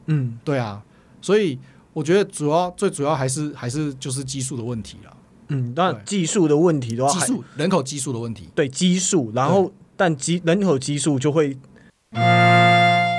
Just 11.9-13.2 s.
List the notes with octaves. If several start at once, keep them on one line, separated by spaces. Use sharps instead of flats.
A#2 F3 F5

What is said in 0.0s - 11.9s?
嗯，对啊。所以我觉得主要最主要还是还是就是基数的问题了。嗯，那技术的问题的话，人口基数的问题，对基数，然后但基人口基数就会，